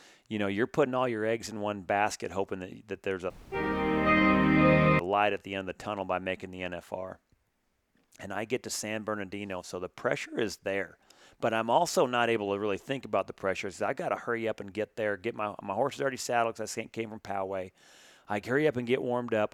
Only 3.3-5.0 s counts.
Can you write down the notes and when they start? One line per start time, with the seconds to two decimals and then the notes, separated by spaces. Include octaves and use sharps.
3.53 D#2 D#3 G3 C4 D#4 G4 A#4
4.05 C5 D#5
4.57 C5 D#5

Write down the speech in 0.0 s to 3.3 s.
You know, you're putting all your eggs in one basket, hoping that that there's a